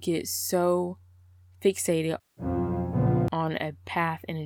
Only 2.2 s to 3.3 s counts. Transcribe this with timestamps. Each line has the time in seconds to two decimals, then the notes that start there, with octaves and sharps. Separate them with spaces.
2.38 B1 F2 F3
2.90 A#1 C#3 F3 B3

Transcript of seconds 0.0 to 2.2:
get so fixated